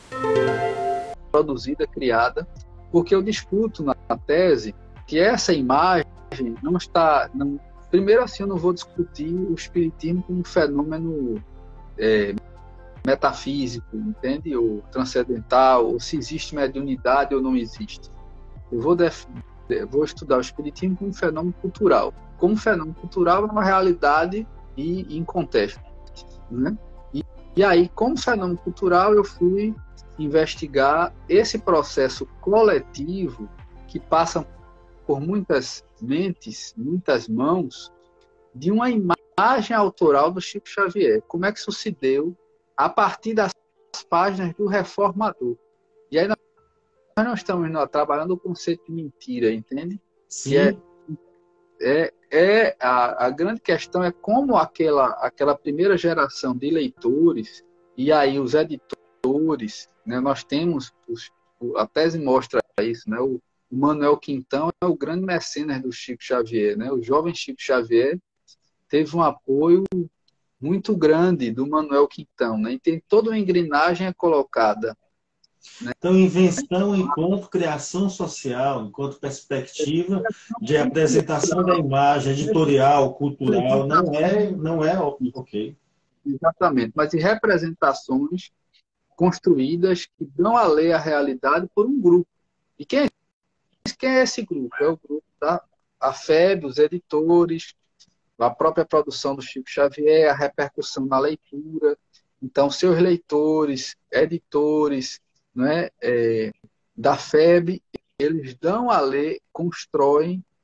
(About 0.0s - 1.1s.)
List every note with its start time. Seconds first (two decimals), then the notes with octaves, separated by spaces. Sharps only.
0.12 C4
0.24 A4
0.36 G4
0.47 F5